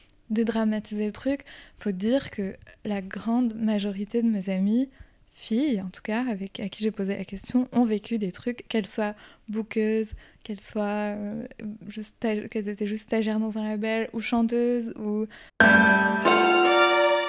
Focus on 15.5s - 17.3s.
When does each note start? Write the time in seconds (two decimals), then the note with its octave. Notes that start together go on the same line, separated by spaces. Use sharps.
15.60 G3 A3 G6
16.25 F4 A4 F#5 F6
16.64 D5 A#5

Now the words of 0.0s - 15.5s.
dédramatiser le truc, faut dire que la grande majorité de mes amis, filles en tout cas, avec, à qui j'ai posé la question, ont vécu des trucs, qu'elles soient bouqueuses, qu'elles soient euh, juste qu'elles étaient juste stagiaires dans un label, ou chanteuses, ou